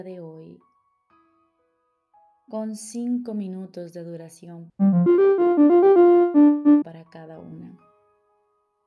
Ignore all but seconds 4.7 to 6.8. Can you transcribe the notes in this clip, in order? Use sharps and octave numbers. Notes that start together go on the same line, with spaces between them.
G3
F3
F4
G4
F4
D4
F4
G4
F4
D4
D4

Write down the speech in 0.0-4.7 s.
de hoy, con cinco minutos de duración